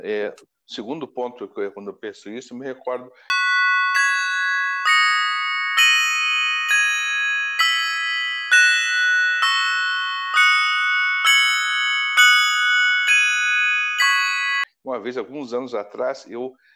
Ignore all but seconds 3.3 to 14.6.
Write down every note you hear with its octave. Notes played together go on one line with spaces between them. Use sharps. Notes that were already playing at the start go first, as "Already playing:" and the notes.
Already playing: C#6 F#6 B6
G#6 B6 E7
D#6 A#6 C#7
E6 A#6 D#7 F#7
G#6 D#7 F#7
E6 B6 F#7
F#6 A#6 E7
C#6 E6 A#6
D#6 F#6 C#7
E6 G#6 C#7 F#7
D#6 F#6 C#7 F#7
G#6 D#7 F#7
C#6 G#6 B6 F#7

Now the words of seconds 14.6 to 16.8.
uma vez, alguns anos atrás, eu